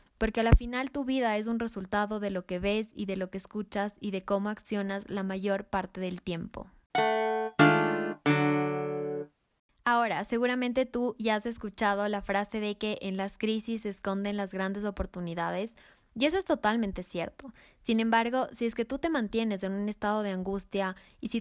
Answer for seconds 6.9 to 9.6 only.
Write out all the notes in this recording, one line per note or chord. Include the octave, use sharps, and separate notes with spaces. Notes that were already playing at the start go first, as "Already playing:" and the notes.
A3 F#5
D#3 G#3 A3 D4 F4
D3 F#3